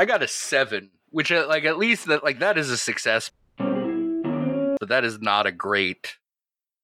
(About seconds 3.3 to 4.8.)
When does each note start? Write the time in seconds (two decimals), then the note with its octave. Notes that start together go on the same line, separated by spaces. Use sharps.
3.60 B2 G3 C4 C#4
3.67 G4
3.75 G#4
3.84 E4
4.24 D#3 F#3 B3 E4
4.33 D4
4.40 C4
4.49 C#4